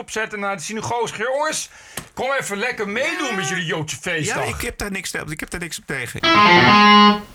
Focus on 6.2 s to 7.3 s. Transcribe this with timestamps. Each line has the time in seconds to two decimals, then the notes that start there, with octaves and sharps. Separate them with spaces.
6.24 E4
6.35 G#3
6.45 F3
6.56 B2
6.67 G#3